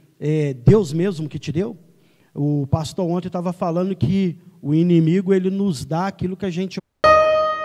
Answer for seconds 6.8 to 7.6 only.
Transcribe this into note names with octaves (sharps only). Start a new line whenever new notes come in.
D#5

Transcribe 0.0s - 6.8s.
é Deus mesmo que te deu? O pastor ontem estava falando que o inimigo ele nos dá aquilo que a gente